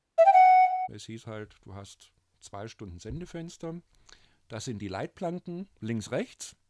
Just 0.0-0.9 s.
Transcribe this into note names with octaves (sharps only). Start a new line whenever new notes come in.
E5
G5
F#5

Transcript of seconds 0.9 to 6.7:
Es hieß halt, du hast zwei Stunden Sendefenster, das sind die Leitplanken links, rechts.